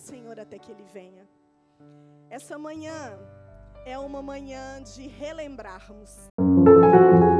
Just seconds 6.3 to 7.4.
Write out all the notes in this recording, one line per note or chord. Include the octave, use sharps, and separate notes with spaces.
F#2
F3
A4 A5
F3
G#5
F3 F#4 F#5
F2
G#4 G#5